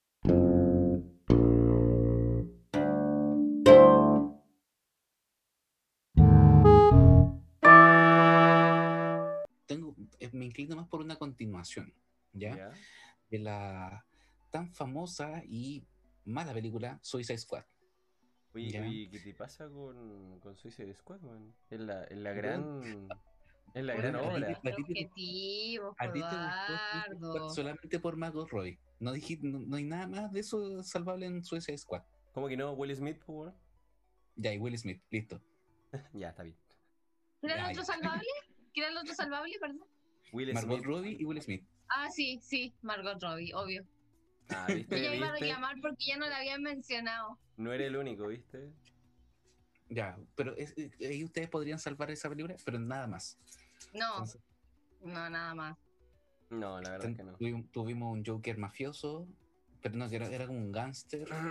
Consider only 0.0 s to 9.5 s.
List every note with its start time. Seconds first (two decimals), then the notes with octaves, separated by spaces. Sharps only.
0.25 F#1 F2
1.30 A#1
2.74 D2
3.66 D2 E4 C5
6.17 D#2 G#2 D3
6.64 G#4
6.91 E1 F#2
7.65 E3 D5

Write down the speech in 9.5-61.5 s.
Tengo, eh, me inclino más por una continuación, ¿ya? Ya. De la tan famosa y mala película Suicide Squad. Oye, ¿qué te pasa con, con Suicide Squad, man? Es la, es la gran. Es la gran obra. te- a ti te- Objetivo, ¿A ti te gustó Suicide Eduardo. Squad solamente por Margot Robbie? No, dije, no, no hay nada más de eso salvable en Suicide Squad. ¿Cómo que no? Will Smith, pues, weón? Ya, y Will Smith, listo. Ya, está bien. ¿Quién era el otro salvable? ¿Quién era el otro salvable, perdón? Will Margot Smith. Robbie y Will Smith. Ah, sí, sí, Margot Robbie, obvio. Ah, ¿viste? Ella iba a reclamar porque ya no la habían mencionado. No era el único, ¿viste? Ya, pero es- ahí ustedes podrían salvar esa película, pero nada más. No, Entonces, no, nada más. No, la verdad es que no. Tuvi- Tuvimos un Joker mafioso, pero no, era, era como un gángster.